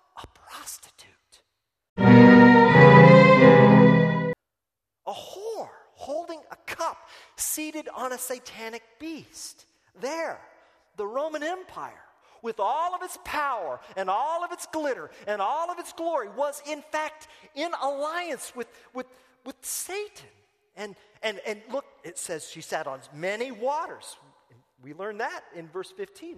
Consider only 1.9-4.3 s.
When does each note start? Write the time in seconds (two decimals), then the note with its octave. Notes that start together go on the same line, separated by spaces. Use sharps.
2.02 B2 G3 B3 A#4
2.70 C#3 E3 G3 B4
3.05 C5
3.39 C3 E3 G#3 B4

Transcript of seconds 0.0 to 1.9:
A prostitute